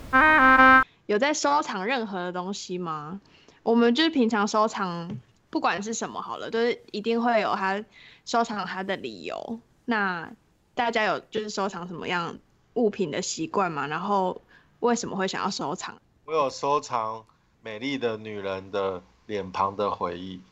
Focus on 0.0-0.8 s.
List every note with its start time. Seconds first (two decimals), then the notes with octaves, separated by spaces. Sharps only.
0.13 C4
0.21 D#4
0.39 C4
0.58 C4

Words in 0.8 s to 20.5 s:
有在收藏任何的东西吗？我们就是平常收藏，不管是什么好了，都是一定会有他收藏他的理由。那大家有就是收藏什么样？物品的习惯嘛，然后为什么会想要收藏？我有收藏美丽的女人的脸庞的回忆。